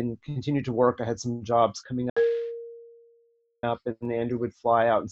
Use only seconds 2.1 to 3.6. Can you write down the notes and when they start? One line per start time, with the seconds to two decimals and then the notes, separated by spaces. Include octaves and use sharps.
2.17 A#4